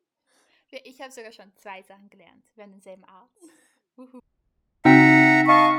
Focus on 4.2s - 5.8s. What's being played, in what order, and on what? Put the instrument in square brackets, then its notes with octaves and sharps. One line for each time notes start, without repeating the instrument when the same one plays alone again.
[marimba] C#3 C4 F#4 [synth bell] D#4 G5 [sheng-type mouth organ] E5 F#5 A#5
[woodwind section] D#5 F5 C#6 [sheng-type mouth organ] A5